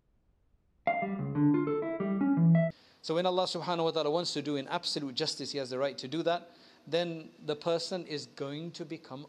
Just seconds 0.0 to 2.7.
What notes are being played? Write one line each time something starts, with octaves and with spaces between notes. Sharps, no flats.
F5
G3
C#2
D3
F4
A4
E4
G3
C#4
E3
E5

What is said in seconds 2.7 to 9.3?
So when Allah subhanahu wa ta'ala wants to do in absolute justice, He has the right to do that, then the person is going to become